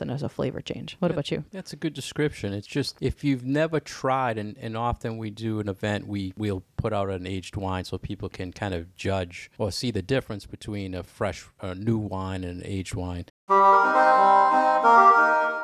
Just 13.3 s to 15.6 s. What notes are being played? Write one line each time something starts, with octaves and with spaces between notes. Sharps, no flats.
G3 G4
G4
A#4
C4 D#4
C4 C5
G3
C4 D#4
A#3 A#4
G4
A#4
D#4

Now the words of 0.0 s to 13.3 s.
than as a flavor change. What about you? That's a good description. It's just if you've never tried, and, and often we do an event, we we'll put out an aged wine so people can kind of judge or see the difference between a fresh, a new wine and an aged wine.